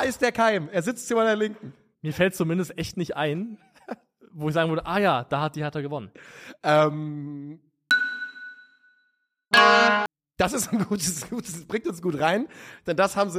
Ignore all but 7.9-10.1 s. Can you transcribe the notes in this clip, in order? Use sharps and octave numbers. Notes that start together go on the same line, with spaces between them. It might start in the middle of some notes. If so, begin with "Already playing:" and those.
F#6
G#3 A#3 C#6 G#6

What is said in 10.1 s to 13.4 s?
das ist ein gutes, gutes, bringt uns gut rein, denn das haben sie